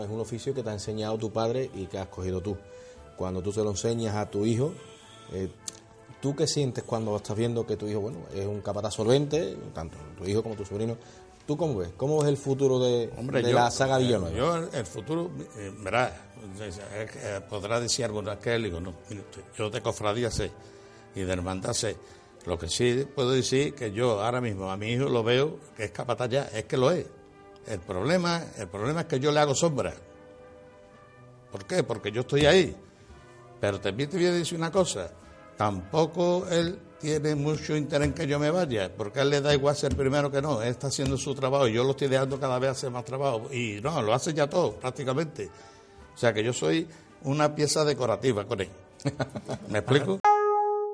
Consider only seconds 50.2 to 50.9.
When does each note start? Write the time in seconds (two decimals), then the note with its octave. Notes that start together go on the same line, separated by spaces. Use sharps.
50.24 G#4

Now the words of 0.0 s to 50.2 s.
Es un oficio que te ha enseñado tu padre y que has cogido tú. Cuando tú se lo enseñas a tu hijo, eh, ¿tú qué sientes cuando estás viendo que tu hijo, bueno, es un capataz solvente, tanto tu hijo como tu sobrino? ¿Tú cómo ves? ¿Cómo ves el futuro de, Hombre, de yo- la saga eh, Villanueva? Yo, el, el futuro, eh, verás, eh, eh, podrá decir algo que él digo, no, yo de cofradía sé y de hermandad sé. Lo que sí puedo decir que yo ahora mismo a mi hijo lo veo que es capataz ya, es que lo es. El problema, el problema es que yo le hago sombra. ¿Por qué? Porque yo estoy ahí. Pero también te voy a decir una cosa, tampoco él tiene mucho interés en que yo me vaya, porque a él le da igual ser primero que no, él está haciendo su trabajo y yo lo estoy dejando cada vez hacer más trabajo y no, lo hace ya todo prácticamente. O sea que yo soy una pieza decorativa con él. ¿Me explico?